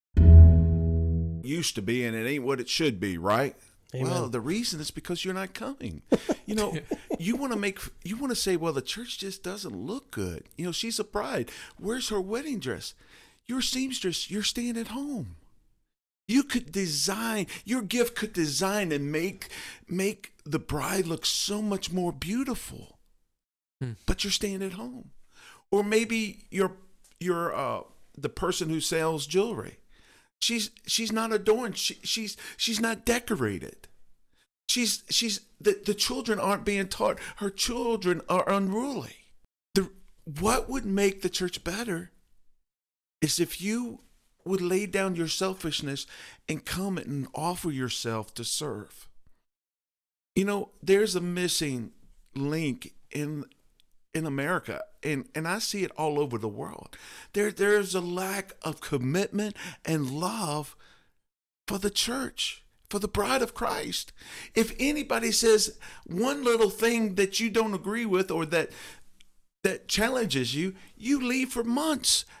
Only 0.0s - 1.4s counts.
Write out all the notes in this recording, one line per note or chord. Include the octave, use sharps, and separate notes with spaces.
E2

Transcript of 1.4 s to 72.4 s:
used to be, and it ain't what it should be," right? Amen. Well, the reason is because you're not coming. You know, you want to make you want to say, "Well, the church just doesn't look good." You know, she's a bride. Where's her wedding dress? You're a seamstress. You're staying at home. You could design your gift could design and make make the bride look so much more beautiful. Hmm. But you're staying at home. Or maybe you're you're uh the person who sells jewelry. She's she's not adorned. She, she's she's not decorated. She's she's the, the children aren't being taught. Her children are unruly. The what would make the church better is if you would lay down your selfishness and come and offer yourself to serve. You know, there's a missing link in in America and and I see it all over the world. There there's a lack of commitment and love for the church, for the bride of Christ. If anybody says one little thing that you don't agree with or that that challenges you, you leave for months